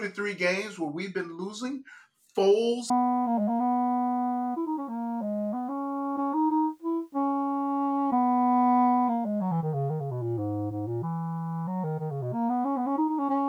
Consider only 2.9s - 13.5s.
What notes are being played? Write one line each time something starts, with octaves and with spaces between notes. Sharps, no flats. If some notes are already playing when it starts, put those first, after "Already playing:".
Already playing: B3
A#3
G#3
A#3
B3
E4
D#4
C#4
A#3
G#3
B3
C#4
C#4
D#4
D#4
E4
C#4
B3
A#3
G#3
F#3
E3
D#3
C#3
D#3
C#3
B2
A#2
G#2
G#2
A#2
E3
F#3
D#3
D#3
C#3
B2
A#3
B3
C#4
B3
C#4
D#4
D#4
C#4
C#4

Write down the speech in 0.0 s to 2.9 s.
to three games where we've been losing, Foles